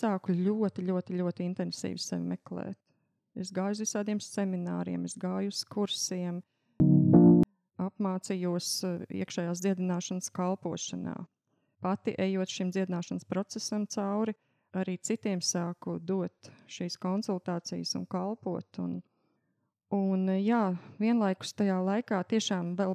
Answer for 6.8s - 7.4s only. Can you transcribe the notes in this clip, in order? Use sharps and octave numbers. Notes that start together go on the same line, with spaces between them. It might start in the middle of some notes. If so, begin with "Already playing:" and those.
Already playing: D3 F#3 B3 D#4
F3 A#3 D4 F4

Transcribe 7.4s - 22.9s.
apmācījos eh, iekšējās dziedināšanas kalpošanā. Pati ejot šim dziedināšanas procesam cauri, arī citiem sāku dot šīs konsultācijas un kalpot. Un, Un, jā, vienlaikus tajā laikā tiešām vēl